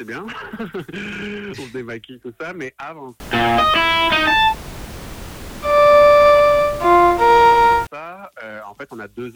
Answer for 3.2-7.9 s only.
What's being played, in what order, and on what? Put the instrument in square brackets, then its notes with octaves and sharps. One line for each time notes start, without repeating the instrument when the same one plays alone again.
[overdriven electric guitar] A#2
D#5
E4
D#4
A5
[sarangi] D5
F4
A#4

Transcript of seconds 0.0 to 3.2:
c'est bien. on se démaquille tout ça. Mais avant